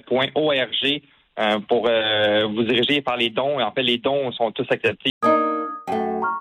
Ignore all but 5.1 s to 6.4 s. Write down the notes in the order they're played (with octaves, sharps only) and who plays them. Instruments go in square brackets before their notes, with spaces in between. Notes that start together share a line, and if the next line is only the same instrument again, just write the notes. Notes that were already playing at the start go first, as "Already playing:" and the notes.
[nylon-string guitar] A#3 D4 D#4 [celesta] D#6 G#6
[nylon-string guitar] F#2 A3 [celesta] G5
[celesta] A#5 C#6 F6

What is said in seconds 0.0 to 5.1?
euh, pour euh, vous diriger par les dons. En fait, les dons sont tous acceptés.